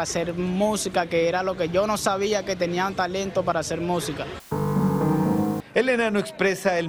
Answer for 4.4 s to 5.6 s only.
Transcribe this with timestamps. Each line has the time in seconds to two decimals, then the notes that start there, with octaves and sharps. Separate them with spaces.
4.51 G1
4.76 F#2
5.01 D#3
5.25 G#2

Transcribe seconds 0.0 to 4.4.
hacer música, que era lo que yo no sabía que tenían talento para hacer música.